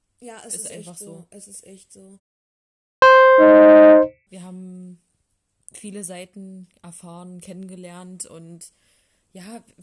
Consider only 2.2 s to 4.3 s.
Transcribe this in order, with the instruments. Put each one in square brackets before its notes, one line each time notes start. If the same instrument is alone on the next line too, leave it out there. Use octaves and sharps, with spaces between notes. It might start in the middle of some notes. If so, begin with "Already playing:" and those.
[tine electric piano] C5
[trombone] D#4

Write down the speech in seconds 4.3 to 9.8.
Wir haben viele Seiten erfahren, kennengelernt und ja,